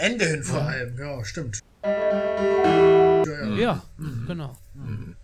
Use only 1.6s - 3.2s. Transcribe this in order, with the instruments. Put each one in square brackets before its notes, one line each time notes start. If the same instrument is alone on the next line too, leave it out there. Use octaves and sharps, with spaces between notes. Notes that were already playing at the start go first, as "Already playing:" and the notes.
[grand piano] G3 [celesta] D#5
[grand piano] A3 [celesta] D#5
[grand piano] G3
[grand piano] A3 [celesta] D#5
[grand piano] G3 [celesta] G4
[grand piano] A3
[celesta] F#5
[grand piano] E3 G3
[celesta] G4
F#5